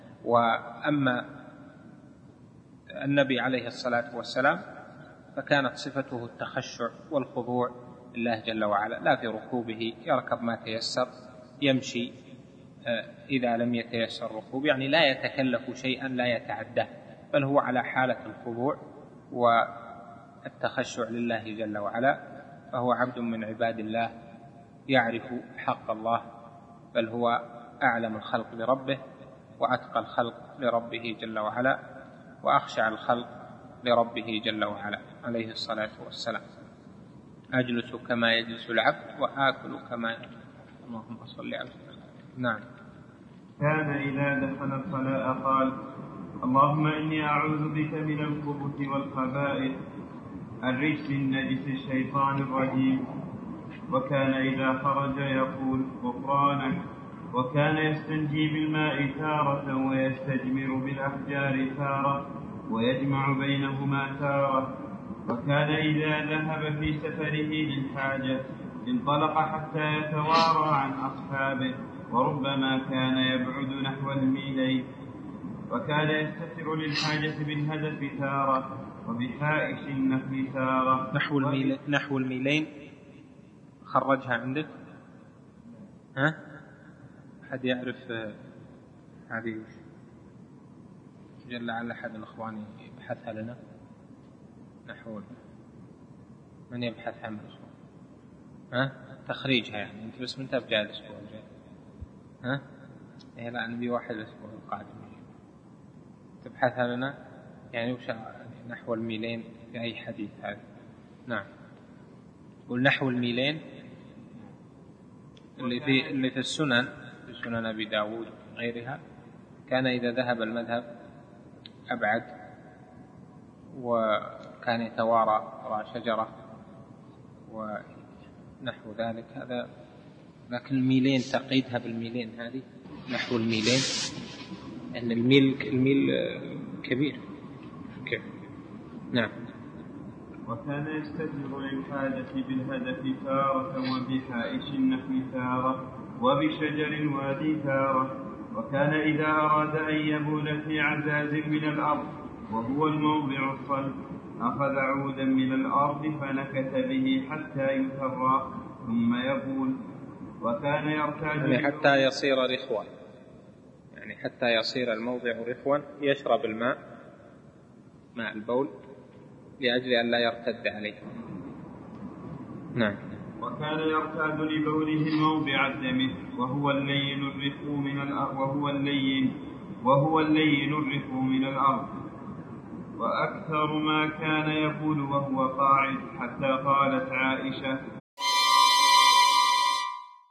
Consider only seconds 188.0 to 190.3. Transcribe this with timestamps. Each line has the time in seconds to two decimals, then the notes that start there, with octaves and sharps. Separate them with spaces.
188.22 B5 C6 D6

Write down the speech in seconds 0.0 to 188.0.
وأما النبي عليه الصلاة والسلام فكانت صفته التخشع والخضوع لله جل وعلا لا في ركوبه يركب ما تيسر. يمشي آه، إذا لم يتيسر الركوب يعني لا يتكلف شيئا لا يتعداه بل هو على حالة الخضوع والتخشع لله جل وعلا فهو عبد من عباد الله يعرف حق الله بل هو أعلم الخلق بربه وأتقى الخلق لربه جل وعلا وأخشع الخلق لربه جل وعلا عليه الصلاة والسلام. أجلس كما يجلس العبد وآكل كما يأكل. اللهم صل على نعم. كان إذا دخل الخلاء قال اللهم إني أعوذ بك من الخبث والخبائث الرجس النجس الشيطان الرجيم. وكان إذا خرج يقول غفرانك وكان يستنجي بالماء تارة ويستجمر بالأحجار تارة ويجمع بينهما تارة. وكان إذا ذهب في سفره للحاجة انطلق حتى يتوارى عن أصحابه وربما كان يبعد نحو الميلين وكان يستتر للحاجة بالهدف تارة وبحائش النخل تارة. نحو الميل نحو الميلين. خرجها عندك؟ ها؟ أحد يعرف آه، هذه؟ جل لعل أحد الإخوان يبحثها لنا. نحو من يبحث عن الإخوان ها؟ تخريجها يعني. أنت بس متى بجاء الأسبوع الجاي ها؟ إيه لا نبي واحد الأسبوع القادم. تبحثها لنا يعني وش نحو الميلين في أي حديث هذا؟ نعم. قل نحو الميلين اللي في اللي في السنن في سنن أبي داود وغيرها. كان إذا ذهب المذهب أبعد وكان يتوارى وراء شجرة ونحو ذلك. هذا لكن الميلين تقيدها بالميلين هذه نحو الميلين. أن الميل الميل كبير. كيف نعم. وكان يستجر للحاجة بالهدف تارة وبحائش النحو تارة وبشجر وادي تارة. وكان إذا أراد أن يبول في عزاز من الأرض وهو الموضع الصلب. أخذ عودا من الأرض فنكت به حتى يترى ثم يبول. وكان يرتاج يعني حتى يصير رخوا. يعني حتى يصير الموضع رخوا يشرب الماء ماء البول لأجل أن لا يرتد عليه. نعم. وكان يرتاد لبوله موضع الدم وهو اللين الرفو من الأرض وهو اللين وهو اللين الرفو من الأرض. وأكثر ما كان يقول وهو قاعد حتى قالت عائشة